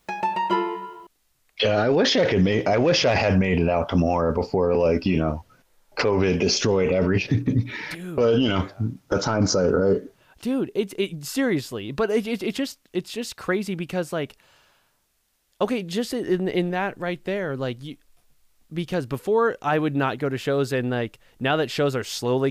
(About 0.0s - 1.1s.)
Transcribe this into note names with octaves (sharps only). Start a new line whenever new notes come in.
G#5
A5
A#5
F4 A4 B5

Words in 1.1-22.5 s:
Yeah, I wish I could make I wish I had made it out to more before like, you know, COVID destroyed everything. dude but you know, that's hindsight, right? dude it's it seriously but it, it, it just it's just crazy because like okay just in in that right there like you because before I would not go to shows and like now that shows are slowly